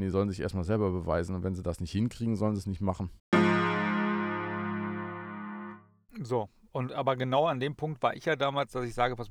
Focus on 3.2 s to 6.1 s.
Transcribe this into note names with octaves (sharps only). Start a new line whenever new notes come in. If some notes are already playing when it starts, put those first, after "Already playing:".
G#2 F3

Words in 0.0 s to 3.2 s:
Die sollen sich erstmal selber beweisen. Und wenn sie das nicht hinkriegen, sollen sie es nicht machen.